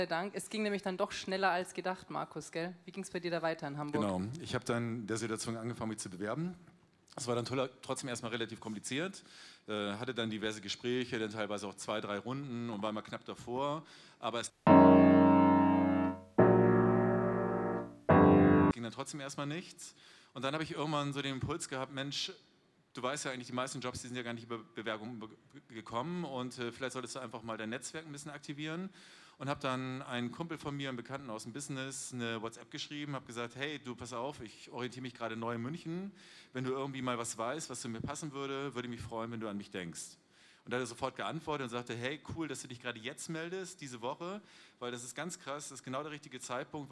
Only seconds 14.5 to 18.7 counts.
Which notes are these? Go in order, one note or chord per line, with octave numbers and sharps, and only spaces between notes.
F#2 D#3 G#3 C#4
A#1 A#2 F#3
G1 F2 D3 G3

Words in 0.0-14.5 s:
Dank. Es ging nämlich dann doch schneller als gedacht, Markus, gell? Wie ging es bei dir da weiter in Hamburg? Genau. Ich habe dann der Situation angefangen, mich zu bewerben. Es war dann trotzdem erstmal relativ kompliziert. Äh, hatte dann diverse Gespräche, dann teilweise auch zwei, drei Runden und war mal knapp davor. Aber es